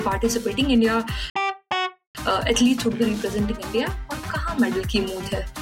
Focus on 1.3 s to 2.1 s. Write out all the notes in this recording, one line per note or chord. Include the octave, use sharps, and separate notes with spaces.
G4
F#4